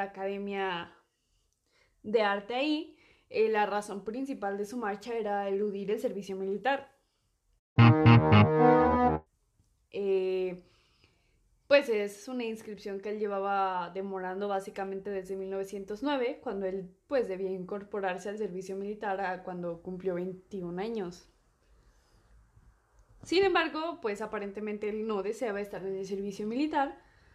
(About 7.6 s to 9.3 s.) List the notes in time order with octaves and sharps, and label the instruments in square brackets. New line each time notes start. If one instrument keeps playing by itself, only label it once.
[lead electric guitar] A#2 [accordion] D#3
[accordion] D#2
[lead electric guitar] A#2
[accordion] D#3
[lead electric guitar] G#2
[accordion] D#3
B3
D#2
D#2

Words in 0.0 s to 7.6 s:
academia de arte ahí, eh, la razón principal de su marcha era eludir el servicio militar.